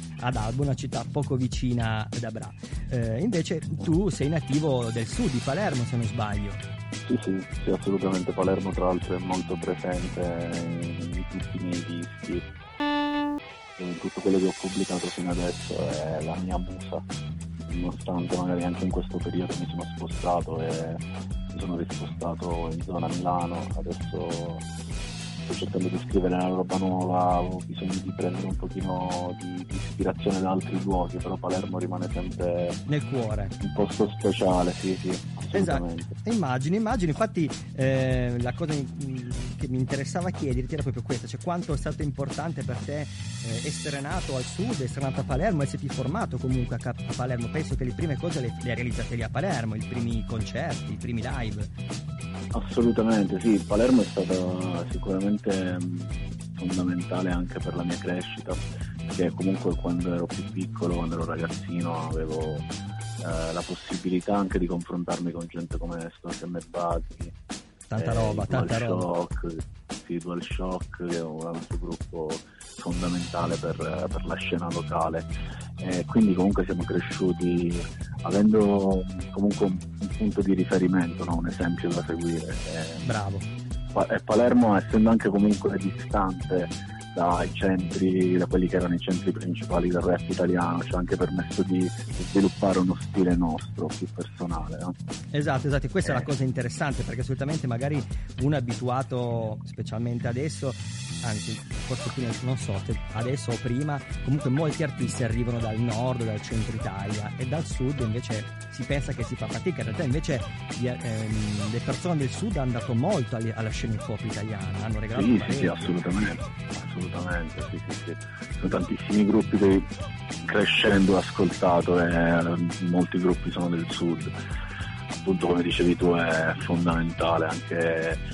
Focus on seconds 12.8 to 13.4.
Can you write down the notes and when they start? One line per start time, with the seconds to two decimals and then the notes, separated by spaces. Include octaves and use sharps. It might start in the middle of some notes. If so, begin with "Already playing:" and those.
Already playing: D4